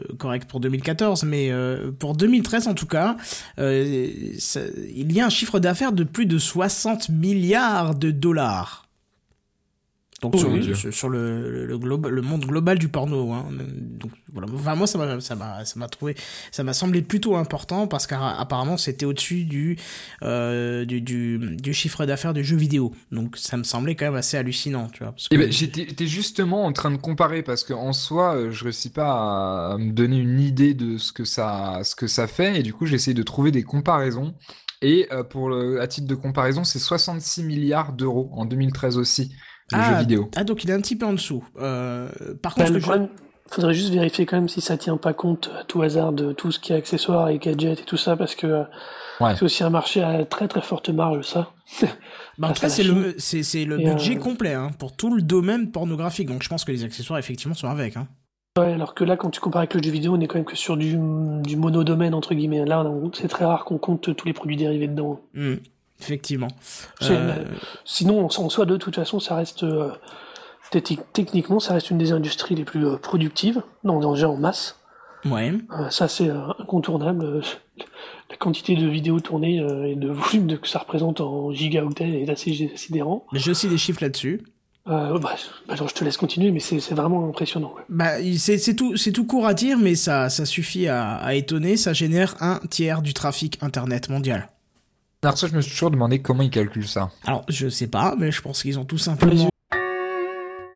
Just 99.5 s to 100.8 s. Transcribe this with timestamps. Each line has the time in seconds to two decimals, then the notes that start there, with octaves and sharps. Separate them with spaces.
99.72 F#4 C#5 D6 A6 A#6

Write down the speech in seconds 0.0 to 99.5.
corrects pour 2014, mais euh, pour 2013 en tout cas, euh, il y a un chiffre d'affaires de plus de 60 milliards de dollars. Donc Oh sur, Dieu. sur, sur le, le, le globe- le monde global du porno. Hein. Donc voilà. Enfin moi ça m'a ça m'a ça m'a trouvé ça m'a semblé plutôt important parce qu'apparemment c'était au-dessus du, euh, du du du chiffre d'affaires du jeu vidéo. Donc ça me semblait quand même assez hallucinant, tu vois. Parce que Eh ben, j'étais justement en train de comparer parce que en soi, euh, je réussis pas à me donner une idée de ce que ça, ce que ça fait, et du coup, j'essaye de trouver des comparaisons. Et euh, pour le, à titre de comparaison, c'est 66 milliards d'euros en 2013 aussi, le ah, jeu vidéo. Ah, donc il est un petit peu en dessous. Euh, par Bah, contre, le jeu- problème, faudrait juste vérifier quand même si ça tient pas compte à tout hasard de tout ce qui est accessoires et gadgets et tout ça, parce que euh, Ouais. c'est aussi un marché à très très forte marge, ça. bah, en tout cas, c'est le, c'est, c'est le Et, budget euh, complet hein, pour tout le domaine pornographique. Donc je pense que les accessoires, effectivement, sont avec. Hein. Ouais, alors que là, quand tu compares avec le jeu vidéo, on est quand même que sur du, du monodomaine, entre guillemets. Là, c'est très rare qu'on compte tous les produits dérivés dedans. Hmm, effectivement. Euh, Sinon, en soi, de toute façon, ça reste... euh, techni- techniquement, ça reste une des industries les plus euh, productives, dans, dans, déjà en masse. ouais. Euh, ça, c'est incontournable. La quantité de vidéos tournées et de volume que ça représente en gigaoctets est assez sidérant. J'ai aussi des chiffres là-dessus. Euh, bah, bah, je te laisse continuer, mais c'est vraiment impressionnant. Bah, c'est, c'est tout, c'est tout court à dire, mais ça, ça suffit à, à étonner. Ça génère un tiers du trafic internet mondial. Alors ça, je me suis toujours demandé comment ils calculent ça. Alors, je sais pas, mais je pense qu'ils ont tout Les simplement.